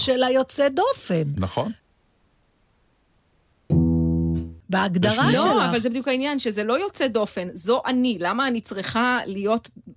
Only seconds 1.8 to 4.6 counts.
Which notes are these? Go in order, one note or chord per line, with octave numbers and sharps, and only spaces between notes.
E2 E3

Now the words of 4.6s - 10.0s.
בהגדרה. לא, שלך. אבל זה בדיוק העניין, שזה לא יוצא דופן, זו אני, למה אני צריכה להיות